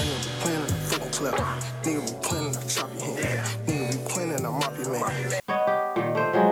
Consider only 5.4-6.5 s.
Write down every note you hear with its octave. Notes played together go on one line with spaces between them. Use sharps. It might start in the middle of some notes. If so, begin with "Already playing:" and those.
B3 C#5 D#5
G4
A#2 D#3
A3 C5
F3 F#3 G#3 D#5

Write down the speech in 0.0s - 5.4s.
be playing in the fucking clap. Nigga be playing in the chop your hand. Nigga be playing in the mop your man.